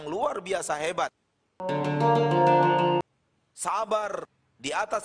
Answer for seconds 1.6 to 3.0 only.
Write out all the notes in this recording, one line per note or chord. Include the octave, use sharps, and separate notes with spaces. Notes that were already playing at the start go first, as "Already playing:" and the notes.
Already playing: F#3
D3
D3
A#3
A#3
F3
D4
F3
F3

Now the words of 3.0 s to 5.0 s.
Sabar di atas